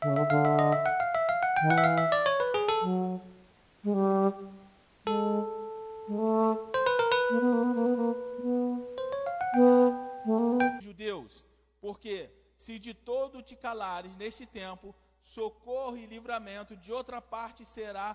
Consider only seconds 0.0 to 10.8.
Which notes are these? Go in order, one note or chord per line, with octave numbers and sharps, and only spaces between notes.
D3 E5
C#3
D3 E5
D3 F5
E5
D#5
E5
F#5
F5
E5
F5
F#5
D#3 G5
E3 F#5
E5
F5
E5
D5
C#5
B4
G#4
A4
F#3
G#3
G3
G#3 A4
G#3
A3
C5
B4
A#4
B4
A#3
B3
A#3
B3
A#3
B3
A#3
A#3
B3
C5
C#5
F5
F#5
B3 G5
A3
A#3
B3
G5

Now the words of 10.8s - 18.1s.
judeus porque se de todo te calares nesse tempo, socorro e livramento de outra parte será